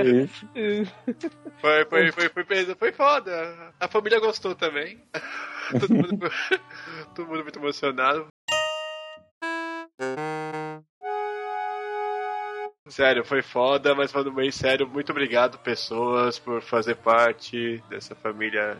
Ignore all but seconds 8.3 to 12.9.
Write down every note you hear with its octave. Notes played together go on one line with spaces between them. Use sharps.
D#5 A#5
E4
C3
D#3
D#3
G#4 F#5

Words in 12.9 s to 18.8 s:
Sério, foi foda, mas falando bem sério, muito obrigado, pessoas, por fazer parte dessa família